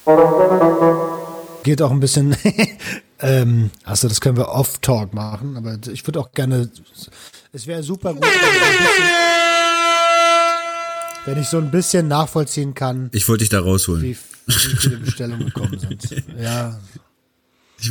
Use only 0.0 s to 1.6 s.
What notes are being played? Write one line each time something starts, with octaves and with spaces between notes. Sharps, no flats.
D#3
E3
F#3
F#3
E3
E3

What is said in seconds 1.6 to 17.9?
geht auch ein bisschen, ähm, achso, das können wir off-talk machen, aber ich würde auch gerne, es wäre super gut, wenn ich, ein bisschen, wenn ich so ein bisschen nachvollziehen kann, Ich wollte dich da rausholen. wie, wie viele Bestellungen gekommen sind. Ja, Ich